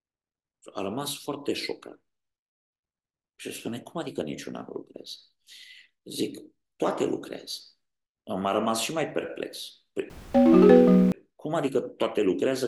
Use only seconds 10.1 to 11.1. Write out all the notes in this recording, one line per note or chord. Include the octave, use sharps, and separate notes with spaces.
B3 C#5
E4
F#3 F#4
G#4
B3 B4
F#3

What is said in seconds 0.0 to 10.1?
A rămas foarte șocat. Și spune, cum adică niciuna nu lucrează? Zic, toate lucrează. M-a rămas și mai perplex.